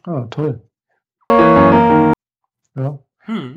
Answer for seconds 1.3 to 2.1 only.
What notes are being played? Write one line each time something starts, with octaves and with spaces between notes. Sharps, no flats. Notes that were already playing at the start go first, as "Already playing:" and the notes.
Already playing: A#3 C#5
E3
F#2
A#3 A#4
D#3